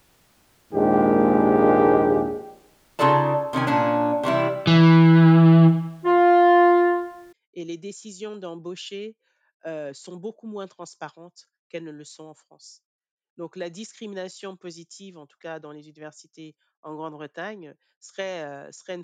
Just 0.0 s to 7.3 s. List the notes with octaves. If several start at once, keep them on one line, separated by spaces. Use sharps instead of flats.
A#1 D#2 G#2 G#3 G4
C#3 D#4 F4 A4 D5 A5
C3 D#3 C#4 G#5
A#2 C#4 D4
C3 E3 G3 E4
E3
F4